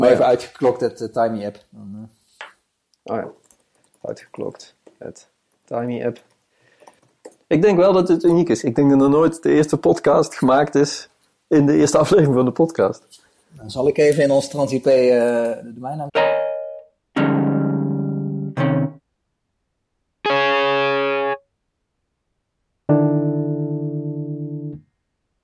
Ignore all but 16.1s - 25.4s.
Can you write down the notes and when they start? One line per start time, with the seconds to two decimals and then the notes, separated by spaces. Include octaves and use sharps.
16.15 A#4 C#5 D#5 G#5 A#5
17.16 D3 F3 G3 G#3 C#4 D#4
18.57 C3 D#3 C4 C#4
20.26 G#4 C#5
22.89 D3 D#3 D4 E4 A4